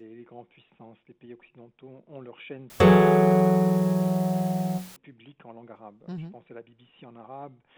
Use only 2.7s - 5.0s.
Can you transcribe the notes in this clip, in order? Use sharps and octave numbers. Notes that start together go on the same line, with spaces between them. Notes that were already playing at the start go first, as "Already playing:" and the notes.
E3 F#3 G#4 A4 C#5